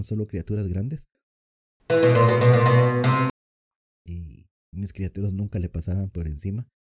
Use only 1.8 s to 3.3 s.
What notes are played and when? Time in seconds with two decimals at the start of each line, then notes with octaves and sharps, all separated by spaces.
1.90 E3
2.03 B2
2.15 A#2
2.28 B2
2.41 B2
2.53 A#2
2.66 B2
3.04 C3